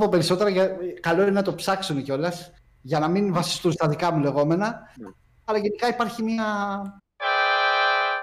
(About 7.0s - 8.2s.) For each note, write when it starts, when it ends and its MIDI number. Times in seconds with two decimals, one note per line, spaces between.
7.21 8.21 68
7.21 8.21 71
7.21 8.21 72
7.21 8.21 74
7.21 8.21 76
7.21 8.21 79